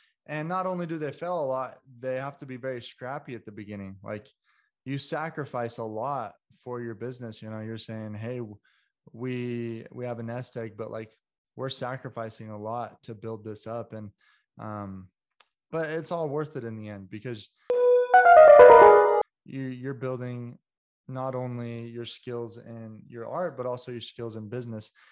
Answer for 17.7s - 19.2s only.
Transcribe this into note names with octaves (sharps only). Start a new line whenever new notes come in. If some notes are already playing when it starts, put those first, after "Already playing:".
Already playing: B4
F#5
F5
D#5
D5
B4
A#4
G#4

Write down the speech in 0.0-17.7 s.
and not only do they fail a lot, they have to be very scrappy at the beginning. Like you sacrifice a lot for your business you know you're saying hey we we have a nest egg but like we're sacrificing a lot to build this up and um but it's all worth it in the end because